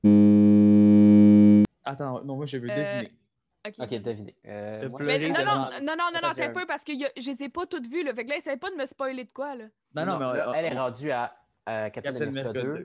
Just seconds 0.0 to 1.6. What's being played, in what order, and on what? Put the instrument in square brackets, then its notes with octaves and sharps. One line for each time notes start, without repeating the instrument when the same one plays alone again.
[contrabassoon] G#2